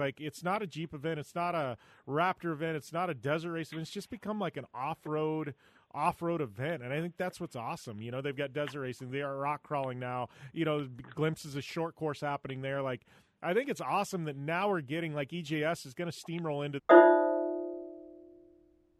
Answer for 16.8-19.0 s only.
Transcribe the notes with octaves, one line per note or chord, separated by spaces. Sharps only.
D#4 F4 C5 D5 E5 D#6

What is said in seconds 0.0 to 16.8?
Like it's not a Jeep event, it's not a Raptor event, it's not a desert race event. It's just become like an off-road off-road event and i think that's what's awesome you know they've got desert racing they are rock crawling now you know glimpses of short course happening there like I think it's awesome that now we're getting like EJS is going to steamroll into